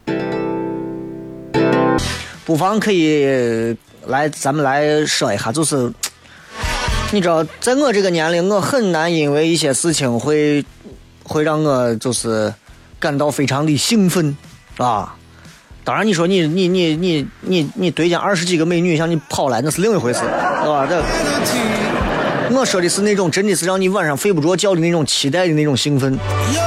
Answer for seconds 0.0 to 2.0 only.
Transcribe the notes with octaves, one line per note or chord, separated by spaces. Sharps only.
C3 E3 G3 A4
G4
A4
C3 E3 G3 A4
C4